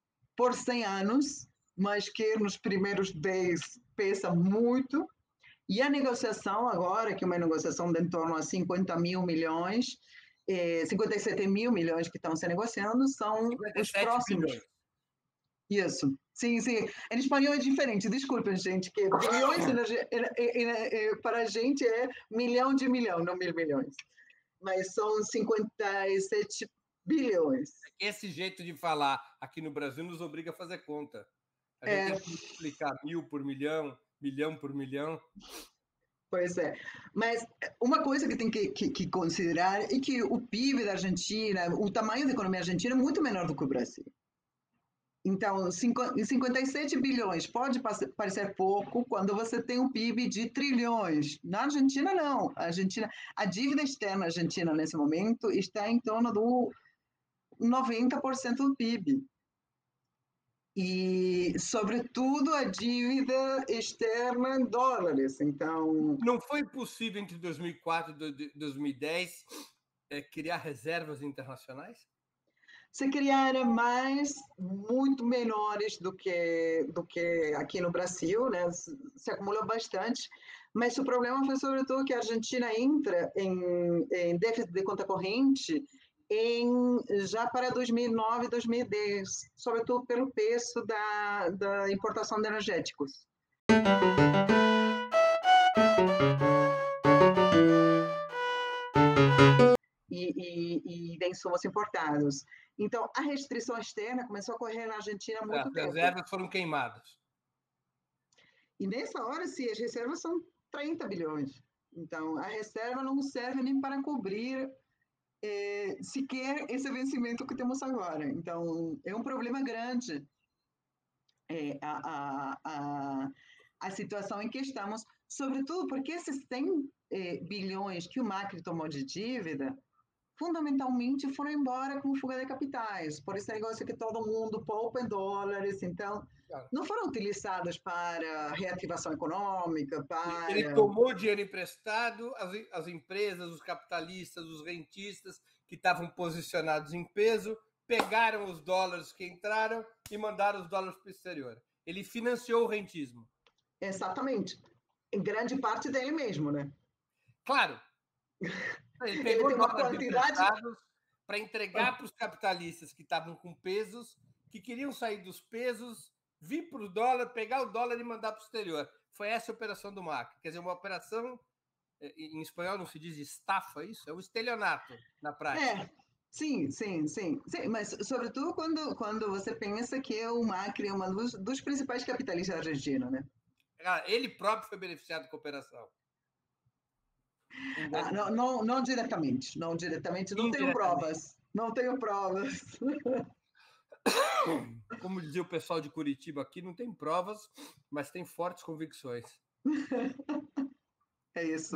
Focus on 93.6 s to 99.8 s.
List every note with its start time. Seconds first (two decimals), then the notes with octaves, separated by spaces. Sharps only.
93.69 A3
93.85 G3 B4
94.02 F#3
94.18 D3
94.34 G3
94.49 A3 B4
95.13 E5
95.45 F#5
95.76 A3 E5
95.98 F#3
96.09 D5
96.20 C#3
96.40 D3 C#5
97.05 D3 C#5
97.20 F#3
97.37 F#3 D5
97.52 E3
97.69 D5
98.32 B4
98.95 D3 A4
99.16 C#3
99.28 B4
99.38 C#3
99.59 B3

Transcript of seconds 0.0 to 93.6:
por 100 anos, mas que nos primeiros 10 pesa muito. E a negociação agora, que é uma negociação de em torno a 50 mil milhões, eh, 57 mil milhões que estão se negociando, são os próximos. Milhões. Isso. Sim, sim. Em espanhol é diferente, desculpem, gente, que bilhões para a gente é milhão de milhão, não mil milhões. Mas são 57 bilhões. É esse jeito de falar aqui no Brasil nos obriga a fazer conta. A gente é. tem que explicar mil por milhão, milhão por milhão. Pois é. Mas uma coisa que tem que, que, que, considerar é que o PIB da Argentina, o tamanho da economia argentina é muito menor do que o Brasil. Então, 57 bilhões pode parecer pouco quando você tem um PIB de trilhões. Na Argentina, não. A, Argentina, a dívida externa argentina, nesse momento, está em torno do 90% do PIB. E, sobretudo, a dívida externa em dólares. Então. Não foi possível entre 2004 e 2010 é, criar reservas internacionais? se criaram mais muito menores do que do que aqui no Brasil, né? Se acumulou bastante, mas o problema foi sobretudo que a Argentina entra em, em déficit de conta corrente em já para 2009, 2010, sobretudo pelo preço da, da importação de energéticos